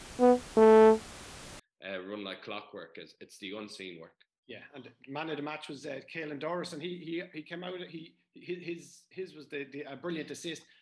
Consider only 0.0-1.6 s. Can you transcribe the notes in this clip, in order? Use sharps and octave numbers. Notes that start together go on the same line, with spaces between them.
B3
A3